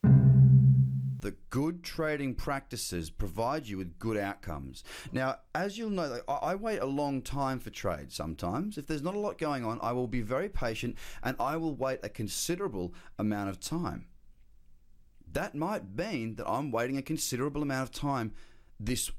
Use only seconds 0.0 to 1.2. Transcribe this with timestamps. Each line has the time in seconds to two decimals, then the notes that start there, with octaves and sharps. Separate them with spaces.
0.04 C#2 C3 G3 G#3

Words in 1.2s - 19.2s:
that good trading practices provide you with good outcomes. Now, as you'll know, I wait a long time for trades sometimes. If there's not a lot going on, I will be very patient and I will wait a considerable amount of time. That might mean that I'm waiting a considerable amount of time this